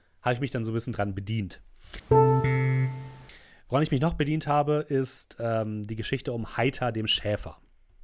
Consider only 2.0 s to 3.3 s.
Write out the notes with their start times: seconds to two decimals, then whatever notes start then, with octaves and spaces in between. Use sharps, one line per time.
2.11 C3 A4
2.44 C3